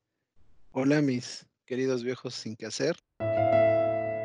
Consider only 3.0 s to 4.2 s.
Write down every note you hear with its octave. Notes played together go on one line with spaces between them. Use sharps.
A2 E5
A2 F5
A3 E5